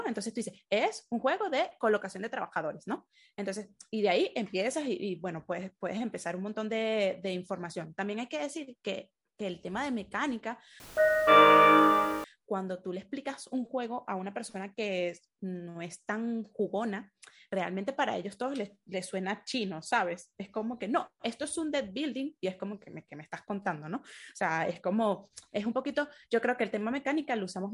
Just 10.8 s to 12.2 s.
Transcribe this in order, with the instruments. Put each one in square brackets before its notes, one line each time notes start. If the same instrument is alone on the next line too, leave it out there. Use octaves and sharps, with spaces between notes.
[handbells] D#5 F#6 A#6
[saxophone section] G#2 D#3 D5 [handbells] D6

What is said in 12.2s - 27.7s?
cuando tú le explicas un juego a una persona que no es tan jugona, realmente para ellos todos les, suena chino, ¿sabes? Es como que no, esto es un dead building y es como que me, que me estás contando, ¿no? O sea, es como, es un poquito, yo creo que el tema mecánica lo usamos